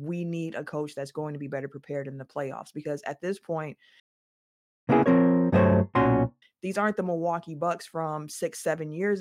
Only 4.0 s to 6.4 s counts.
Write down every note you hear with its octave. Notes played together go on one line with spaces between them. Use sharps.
C#3 A#3 B3 E4 G#4
F3 C4 A#4 C#5
G2 F#3 A3 B3 C5 C#5
B1 A#2 C#4 F#4 C6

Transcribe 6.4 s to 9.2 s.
these aren't the Milwaukee Bucks from six, seven years